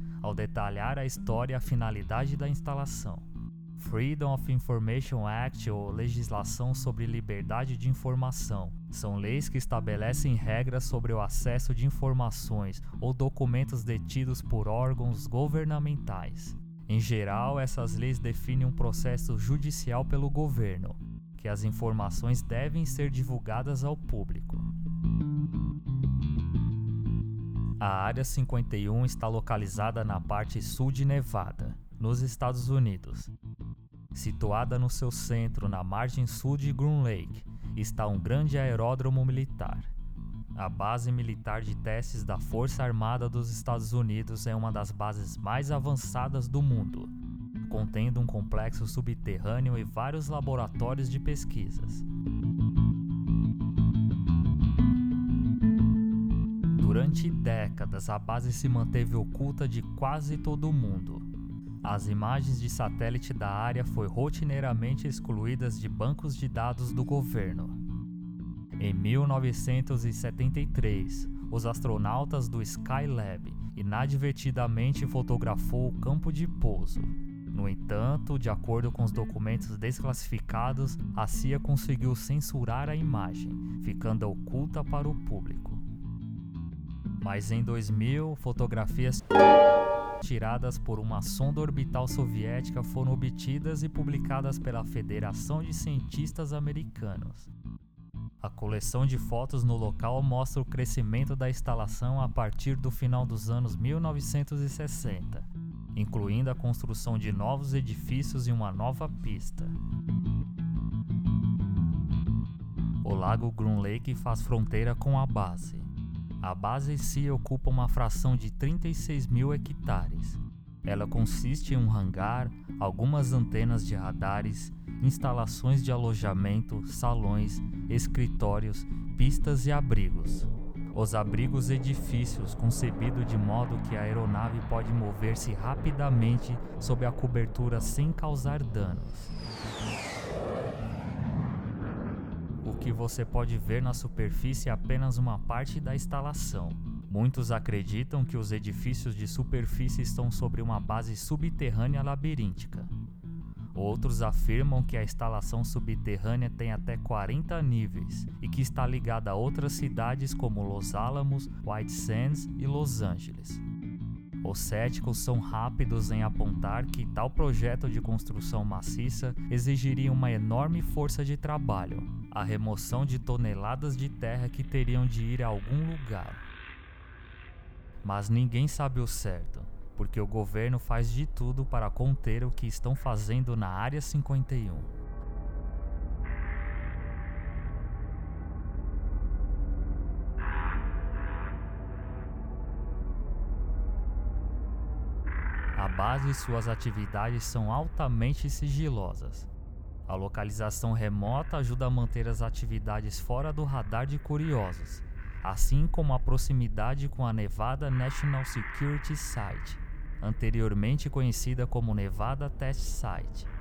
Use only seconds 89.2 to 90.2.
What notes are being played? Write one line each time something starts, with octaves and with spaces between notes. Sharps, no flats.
A#4 D5 G#5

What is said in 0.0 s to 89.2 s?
ao detalhar a história e a finalidade da instalação. Freedom of Information Act, ou Legislação sobre Liberdade de Informação, São leis que estabelecem regras sobre o acesso de informações ou documentos detidos por órgãos governamentais. Em geral, essas leis definem um processo judicial pelo governo, que as informações devem ser divulgadas ao público. A Área 51 está localizada na parte sul de Nevada, nos Estados Unidos. Situada no seu centro, na margem sul de Groom Lake, está um grande aeródromo militar. A base militar de testes da Força Armada dos Estados Unidos é uma das bases mais avançadas do mundo, contendo um complexo subterrâneo e vários laboratórios de pesquisas. Durante décadas, a base se manteve oculta de quase todo o mundo. As imagens de satélite da área foram rotineiramente excluídas de bancos de dados do governo. Em 1973, os astronautas do Skylab inadvertidamente fotografou o campo de pouso. No entanto, de acordo com os documentos desclassificados, a CIA conseguiu censurar a imagem, ficando oculta para o público. Mas em 2000, fotografias